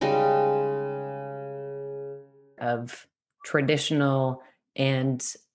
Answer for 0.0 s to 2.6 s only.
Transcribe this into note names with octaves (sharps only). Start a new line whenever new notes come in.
C#3 G3 G#3 D#4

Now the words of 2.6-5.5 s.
of traditional and